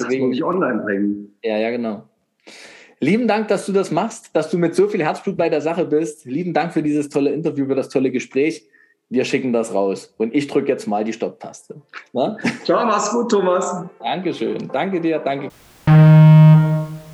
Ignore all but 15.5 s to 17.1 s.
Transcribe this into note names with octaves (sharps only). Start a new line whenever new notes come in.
D#3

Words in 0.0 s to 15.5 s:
das muss ich online bringen. Ja, ja, genau. Lieben Dank, dass du das machst, dass du mit so viel Herzblut bei der Sache bist. Lieben Dank für dieses tolle Interview, für das tolle Gespräch. Wir schicken das raus. Und ich drücke jetzt mal die Stopptaste. Ciao, mach's gut, Thomas. Dankeschön. Danke dir, danke